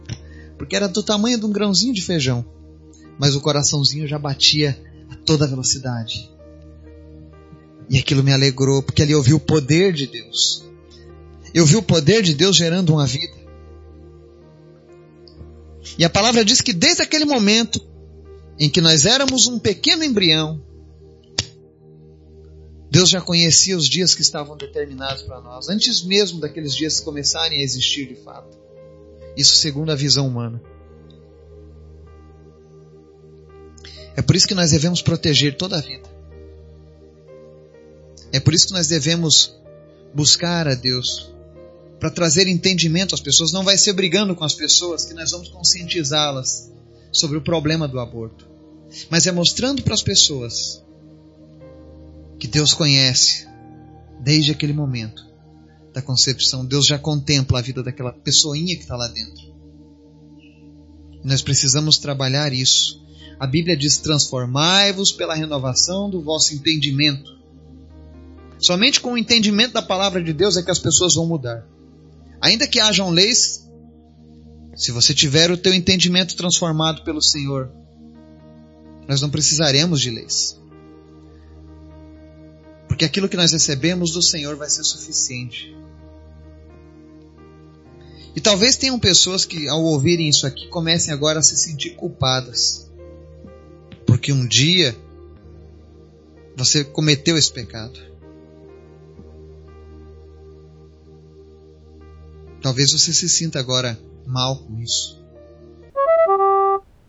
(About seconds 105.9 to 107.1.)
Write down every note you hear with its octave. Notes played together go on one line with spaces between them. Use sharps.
C#5
E5
E5
G4
G4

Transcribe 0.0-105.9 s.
Porque era do tamanho de um grãozinho de feijão. Mas o coraçãozinho já batia a toda velocidade. E aquilo me alegrou, porque ali eu vi o poder de Deus. Eu vi o poder de Deus gerando uma vida. E a palavra diz que desde aquele momento em que nós éramos um pequeno embrião, Deus já conhecia os dias que estavam determinados para nós, antes mesmo daqueles dias começarem a existir de fato. Isso segundo a visão humana. É por isso que nós devemos proteger toda a vida. É por isso que nós devemos buscar a Deus para trazer entendimento às pessoas. Não vai ser brigando com as pessoas que nós vamos conscientizá-las sobre o problema do aborto, mas é mostrando para as pessoas que Deus conhece desde aquele momento da concepção. Deus já contempla a vida daquela pessoinha que está lá dentro. Nós precisamos trabalhar isso. A Bíblia diz: transformai-vos pela renovação do vosso entendimento Somente com o entendimento da palavra de Deus é que as pessoas vão mudar. Ainda que hajam leis, se você tiver o teu entendimento transformado pelo Senhor, nós não precisaremos de leis. Porque aquilo que nós recebemos do Senhor vai ser suficiente. E talvez tenham pessoas que, ao ouvirem isso aqui, comecem agora a se sentir culpadas. Porque um dia você cometeu esse pecado. Talvez você se sinta agora mal com isso.